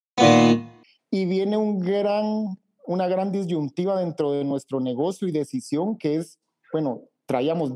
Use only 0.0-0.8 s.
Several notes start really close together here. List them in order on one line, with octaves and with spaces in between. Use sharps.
B3 A#2 D#3